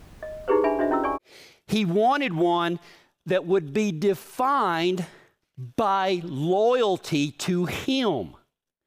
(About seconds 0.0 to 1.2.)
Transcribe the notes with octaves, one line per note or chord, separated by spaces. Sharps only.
D#5
D#4 E4 G4 G#4 B4 C5
D4 E5 G#5 B5
D4 F#4 C5 D#5 E5
C#4 E4 F#4 E6
D5 G#5 C#6